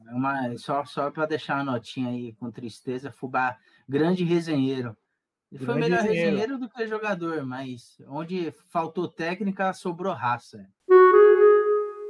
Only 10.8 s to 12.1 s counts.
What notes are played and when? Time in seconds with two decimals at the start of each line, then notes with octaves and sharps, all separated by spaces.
10.90 F#4
11.12 G#4
11.35 G#4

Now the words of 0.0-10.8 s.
Uma, só só para deixar uma notinha aí com tristeza, Fubá, grande resenheiro. Ele foi melhor resenheiro. resenheiro do que jogador, mas onde faltou técnica, sobrou raça.